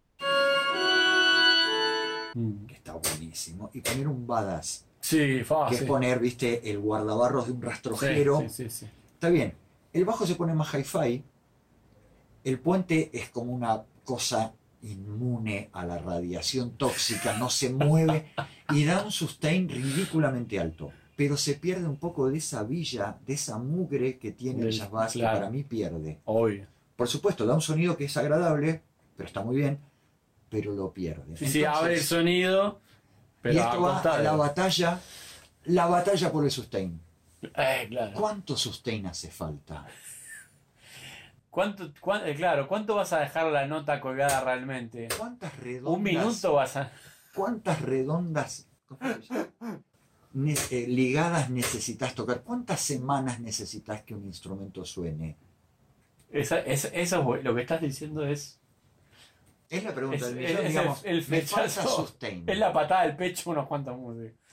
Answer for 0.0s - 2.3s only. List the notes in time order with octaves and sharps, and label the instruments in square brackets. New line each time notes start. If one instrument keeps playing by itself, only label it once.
[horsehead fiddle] C#5 [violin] F6
[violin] E4 F#6 [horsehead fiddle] F#4
[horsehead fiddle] A4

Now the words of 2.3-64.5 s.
Mm. que está buenísimo, y poner un badass, Sí, que fácil. es poner, viste, el guardabarros de un rastrojero. Sí, sí. Está bien, el bajo se pone más hi-fi, el puente es como una cosa inmune a la radiación tóxica, no se mueve y da un sustain ridículamente alto. Pero se pierde un poco de esa villa, de esa mugre que tiene el Del- jazz bass, claro. que para mí pierde. Obvio. Por supuesto, da un sonido que es agradable, pero está muy bien, pero lo pierde. Sí, sí, abre el sonido, pero y esto va a la batalla, la batalla por el sustain. Eh, claro. ¿Cuánto sustain hace falta? ¿Cuánto, cuán- eh, claro, ¿cuánto vas a dejar la nota colgada realmente? ¿Cuántas redondas? Un minuto vas a... ¿Cuántas redondas eh, ligadas necesitas tocar? ¿Cuántas semanas necesitas que un instrumento suene? Esa, es- eso es bu- lo que estás diciendo es, Es la pregunta Es- del millón, es digamos. el- el me falta sustain. es la patada del pecho unos cuantos músicos.